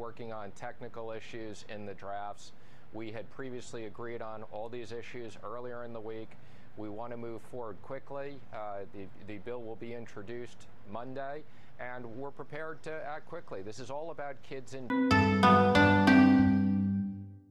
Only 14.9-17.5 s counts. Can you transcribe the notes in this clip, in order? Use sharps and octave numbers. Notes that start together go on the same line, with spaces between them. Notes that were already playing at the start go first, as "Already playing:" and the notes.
Already playing: C4 B4
G2 A4
F#3 B3
G2 D4
C4 G4
G2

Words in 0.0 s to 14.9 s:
working on technical issues in the drafts. We had previously agreed on all these issues earlier in the week. We want to move forward quickly. Uh, the, the bill will be introduced Monday, and we're prepared to act quickly. This is all about kids and